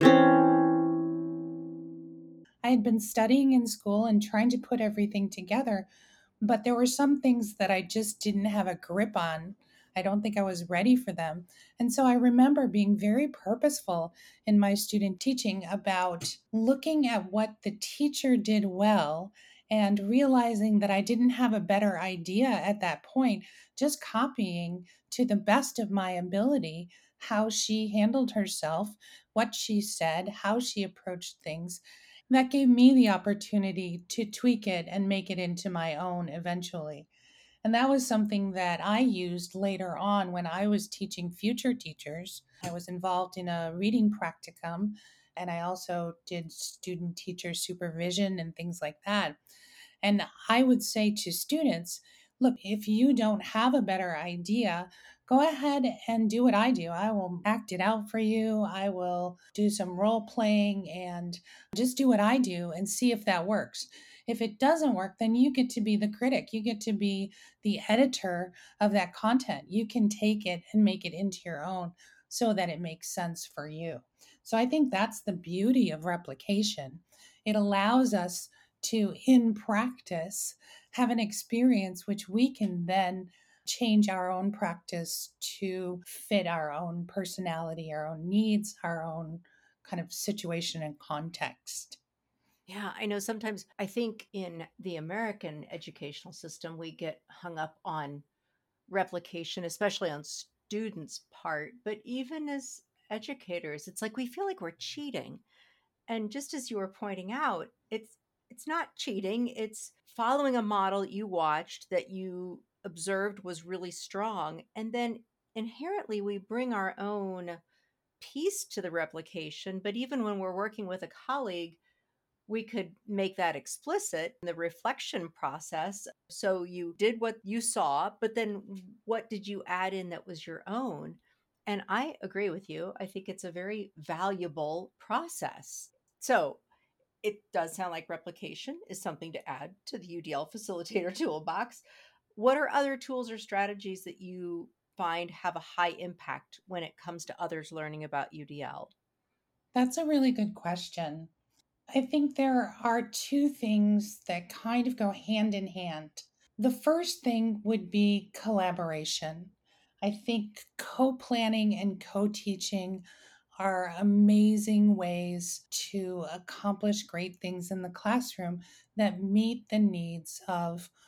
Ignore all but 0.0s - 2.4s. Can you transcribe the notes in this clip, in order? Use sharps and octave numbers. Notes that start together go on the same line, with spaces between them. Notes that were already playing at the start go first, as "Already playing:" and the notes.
E3 C4 C#4